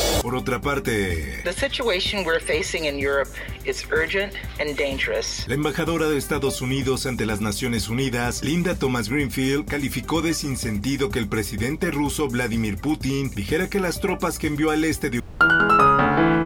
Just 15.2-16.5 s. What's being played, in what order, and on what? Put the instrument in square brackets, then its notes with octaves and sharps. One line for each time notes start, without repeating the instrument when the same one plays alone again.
[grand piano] E3 F6
F#6
G#3 F6
E6
C#3 D#6
D2
E3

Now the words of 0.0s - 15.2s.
Por otra parte, The situation we're facing in Europe is urgent and dangerous. La embajadora de Estados Unidos ante las Naciones Unidas, Linda Thomas Greenfield, calificó de sinsentido que el presidente ruso Vladimir Putin dijera que las tropas que envió al este de